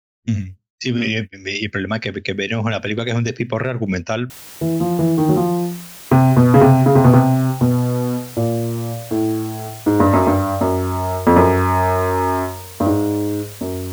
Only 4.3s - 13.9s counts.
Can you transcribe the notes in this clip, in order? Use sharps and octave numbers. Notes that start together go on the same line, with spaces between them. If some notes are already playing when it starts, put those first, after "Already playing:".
E3
F3
E3
D#3
F#3
F3
C3
B2
C#3
C3
C#3
C3
B2
C3
B2
A#2
A2
G#2
G2
F#2
G2
F#2
F2
F#2
G2
G#2
F#2